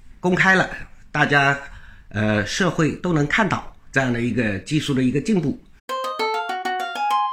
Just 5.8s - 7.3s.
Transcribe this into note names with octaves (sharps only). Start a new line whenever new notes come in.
C5
D#5
A4
F5
F#4
F#4
F5
G#5
C6